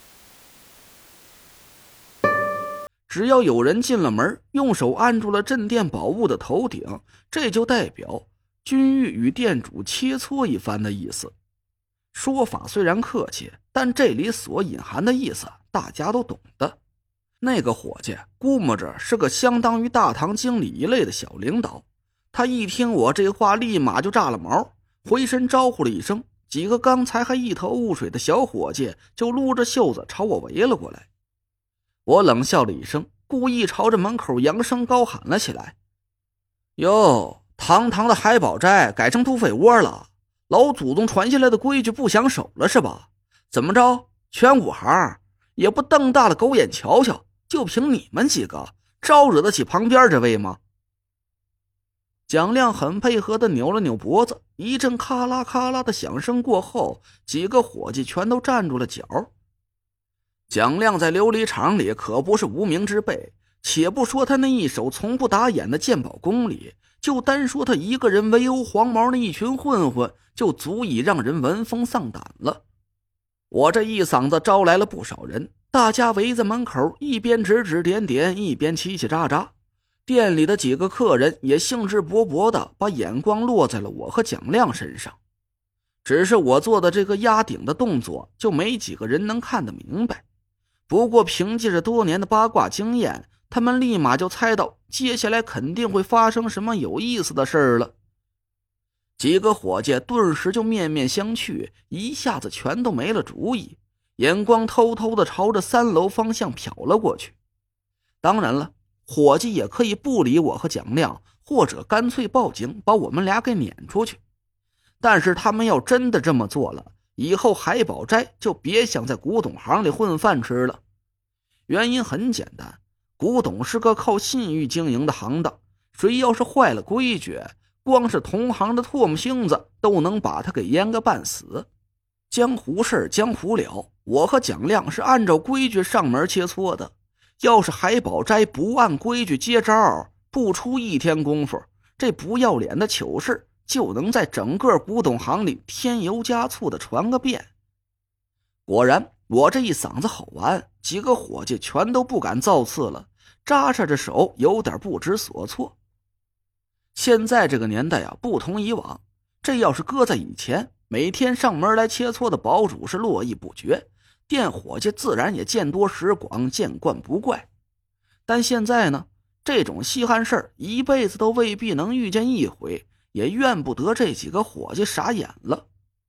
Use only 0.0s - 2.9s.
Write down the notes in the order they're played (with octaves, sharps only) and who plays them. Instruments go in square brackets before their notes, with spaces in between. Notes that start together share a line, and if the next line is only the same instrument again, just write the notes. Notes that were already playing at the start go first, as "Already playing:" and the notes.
[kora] D5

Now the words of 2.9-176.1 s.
只要有人进了门，用手按住了镇店宝物的头顶，这就代表君玉与店主切磋一番的意思。说法虽然客气，但这里所隐含的意思大家都懂的。那个伙计估摸着是个相当于大堂经理一类的小领导，他一听我这话，立马就炸了毛，回身招呼了一声，几个刚才还一头雾水的小伙计就撸着袖子朝我围了过来。我冷笑了一声，故意朝着门口扬声高喊了起来：“哟，堂堂的海宝斋改成土匪窝了！”老祖宗传下来的规矩不想守了是吧？怎么着？全武行也不瞪大了狗眼瞧瞧？就凭你们几个，招惹得起旁边这位吗？蒋亮很配合的扭了扭脖子，一阵咔啦咔啦的响声过后，几个伙计全都站住了脚。蒋亮在琉璃厂里可不是无名之辈，且不说他那一手从不打眼的鉴宝功力。就单说他一个人围殴黄毛那一群混混，就足以让人闻风丧胆了。我这一嗓子招来了不少人，大家围在门口，一边指指点点，一边叽叽喳喳。店里的几个客人也兴致勃勃的把眼光落在了我和蒋亮身上。只是我做的这个压顶的动作，就没几个人能看得明白。不过凭借着多年的八卦经验。他们立马就猜到接下来肯定会发生什么有意思的事儿了。几个伙计顿时就面面相觑，一下子全都没了主意，眼光偷偷的朝着三楼方向瞟了过去。当然了，伙计也可以不理我和蒋亮，或者干脆报警把我们俩给撵出去。但是他们要真的这么做了，以后海宝斋就别想在古董行里混饭吃了。原因很简单。古董是个靠信誉经营的行当，谁要是坏了规矩，光是同行的唾沫星子都能把他给淹个半死。江湖事江湖了，我和蒋亮是按照规矩上门切磋的。要是海宝斋不按规矩接招，不出一天功夫，这不要脸的糗事就能在整个古董行里添油加醋的传个遍。果然，我这一嗓子吼完，几个伙计全都不敢造次了。扎扎着手，有点不知所措。现在这个年代啊，不同以往。这要是搁在以前，每天上门来切磋的堡主是络绎不绝，店伙计自然也见多识广，见惯不怪。但现在呢，这种稀罕事儿一辈子都未必能遇见一回，也怨不得这几个伙计傻眼了。